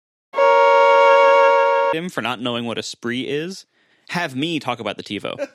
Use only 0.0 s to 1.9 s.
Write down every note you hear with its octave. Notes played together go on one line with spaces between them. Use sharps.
A#4 C#5